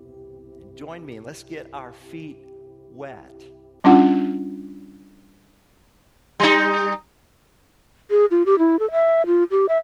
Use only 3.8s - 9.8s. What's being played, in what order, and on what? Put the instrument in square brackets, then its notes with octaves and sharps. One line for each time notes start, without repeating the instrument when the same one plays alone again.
[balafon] G3 C#4 D4 F4 F#5
[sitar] G3 D#4
[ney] G#4
F4
G4
E4
A4
E5
F4
G4
E5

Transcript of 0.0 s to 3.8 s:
join me, and let's get our feet wet,